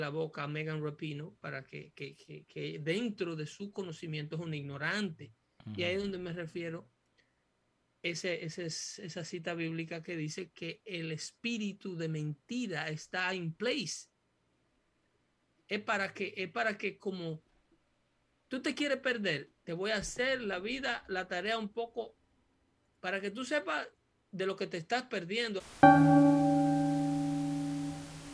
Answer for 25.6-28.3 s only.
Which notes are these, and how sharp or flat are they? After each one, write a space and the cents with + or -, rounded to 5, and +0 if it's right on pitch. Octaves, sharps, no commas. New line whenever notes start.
D#3 -10 C#4 +40 G5 +0